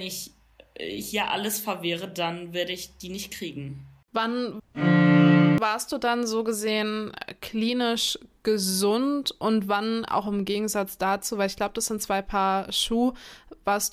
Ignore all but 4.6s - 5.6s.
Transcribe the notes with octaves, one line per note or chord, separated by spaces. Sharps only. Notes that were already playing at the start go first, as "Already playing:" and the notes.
D3 F3